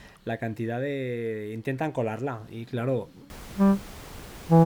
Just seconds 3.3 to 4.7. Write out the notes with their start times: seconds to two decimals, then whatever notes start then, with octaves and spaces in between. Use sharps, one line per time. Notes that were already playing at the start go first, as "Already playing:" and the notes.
3.58 G3
4.50 E3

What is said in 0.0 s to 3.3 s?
la cantidad de... Intentan colarla. Y claro,